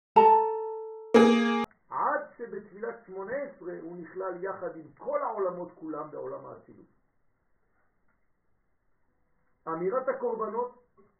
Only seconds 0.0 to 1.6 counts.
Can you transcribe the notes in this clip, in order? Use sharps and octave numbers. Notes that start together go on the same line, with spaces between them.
A4 A5 A#5
A#3 G#4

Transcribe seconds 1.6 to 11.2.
עד שבתפילת שמונה עשרה הוא נכלל יחד עם כל העולמות כולם בעולם האצילות. אמירת הקורבנות